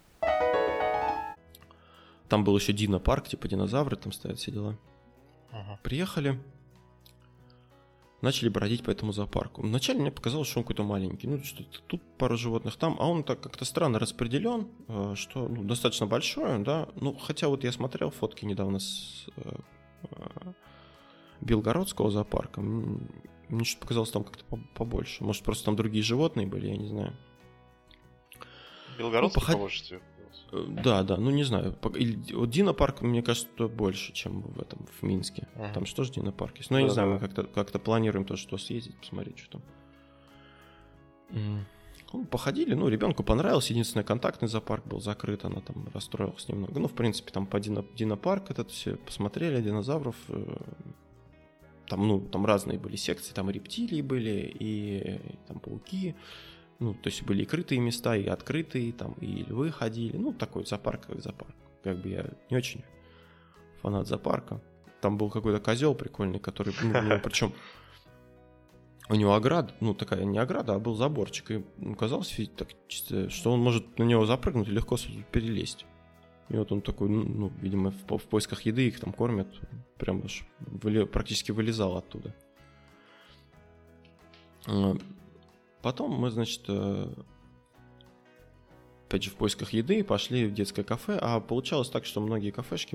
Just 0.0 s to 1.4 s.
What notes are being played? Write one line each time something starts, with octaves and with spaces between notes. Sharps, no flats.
E5
D#5 F#5
B4 D#5
A4 C#5
A4 C#5
D#5 F#5
G#5
A5
G#5
A5